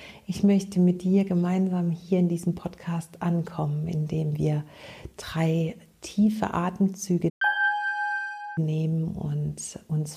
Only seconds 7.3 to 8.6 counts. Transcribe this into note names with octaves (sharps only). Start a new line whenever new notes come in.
G#5 G6